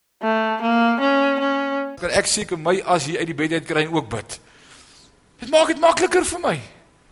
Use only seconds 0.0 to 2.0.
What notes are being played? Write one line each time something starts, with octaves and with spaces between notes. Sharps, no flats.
A3
A#3
C#4
C#4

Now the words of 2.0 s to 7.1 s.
kan ek seker my as hier uit die bed uit kry en ook bid. Dit maak dit makliker vir my.